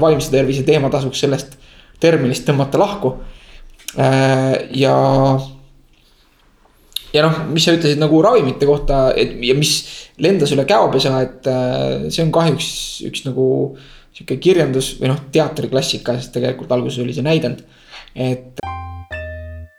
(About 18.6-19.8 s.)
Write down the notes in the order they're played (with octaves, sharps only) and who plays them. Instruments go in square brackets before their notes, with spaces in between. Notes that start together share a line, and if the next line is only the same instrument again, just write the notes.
[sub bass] F2 [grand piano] G5 C6
[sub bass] E2 [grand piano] D#5 A6 E7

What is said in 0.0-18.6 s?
vaimse tervise teema tasuks sellest terminist tõmmata lahku. ja. Ja noh, mis sa ütlesid nagu ravimite kohta, et ja mis lendas üle käopesa, et see on kahjuks üks nagu sihuke kirjandus või noh, teatriklassika, sest tegelikult alguses oli see näidend. et,